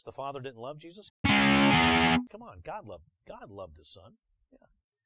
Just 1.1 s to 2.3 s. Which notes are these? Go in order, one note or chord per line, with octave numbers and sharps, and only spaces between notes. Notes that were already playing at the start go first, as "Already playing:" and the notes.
G#3 C#4
B3 G#4